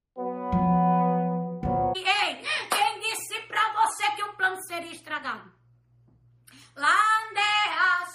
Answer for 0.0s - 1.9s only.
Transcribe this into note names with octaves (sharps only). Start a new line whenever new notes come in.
F#3 B3
F3
A#1 F3 F#3 B3 F4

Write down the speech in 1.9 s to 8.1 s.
ei, quem disse para você que o plano seria estragado? Landeia